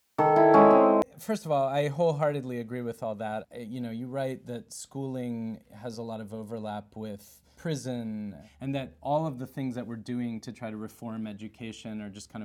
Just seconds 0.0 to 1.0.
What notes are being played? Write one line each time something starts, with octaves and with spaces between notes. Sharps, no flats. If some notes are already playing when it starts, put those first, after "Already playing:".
D#3 A4
E4
G#3 C#4
C4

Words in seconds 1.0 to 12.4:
first of all, I wholeheartedly agree with all that. You know, you write that schooling has a lot of overlap with prison, and that all of the things that we're doing to try to reform education are just kind